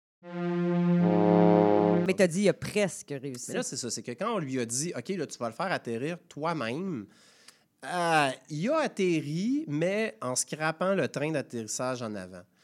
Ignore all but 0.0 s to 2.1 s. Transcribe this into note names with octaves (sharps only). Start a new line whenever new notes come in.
F3
G#2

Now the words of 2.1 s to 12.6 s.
Mais t'as dit, il a presque réussi. Mais là, c'est ça. C'est que quand on lui a dit, OK, là, tu vas le faire atterrir toi-même, euh, il a atterri, mais en scrapant le train d'atterrissage en avant.